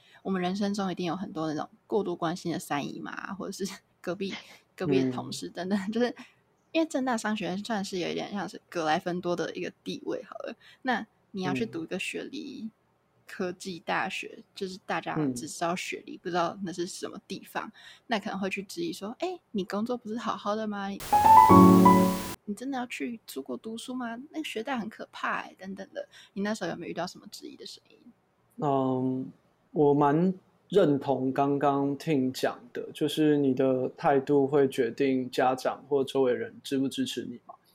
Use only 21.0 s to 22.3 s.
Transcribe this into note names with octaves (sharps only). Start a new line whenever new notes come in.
G#5
A5
B5
A2 F#3 C#4 E4 C#6
B5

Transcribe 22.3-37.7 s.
你真的要去出国读书吗？那个学贷很可怕哎，等等的。”你那时候有没有遇到什么质疑的声音？嗯，我蛮认同刚刚听讲的，就是你的态度会决定家长或周围人支不支持你嘛。